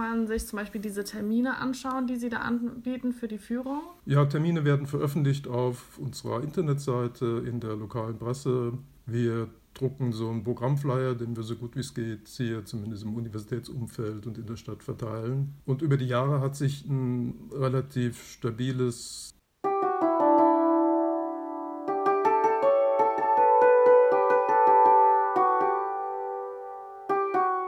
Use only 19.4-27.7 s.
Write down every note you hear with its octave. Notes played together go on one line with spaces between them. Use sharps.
G4
F#4
E4
D4
E4
G4
G4
A4
A4
C#5
A4
A4
B4
B4
B4
G4
B4
A4
G4
G4
F#4
G4
G4
F#4